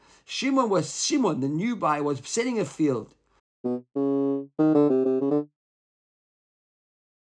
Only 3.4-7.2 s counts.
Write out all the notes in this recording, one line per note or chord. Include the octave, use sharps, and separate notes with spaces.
B2
C#3
D#3
D3
C3
C3
C#3
D3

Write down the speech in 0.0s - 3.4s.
Shimon was Shimon, the new buyer, was setting a field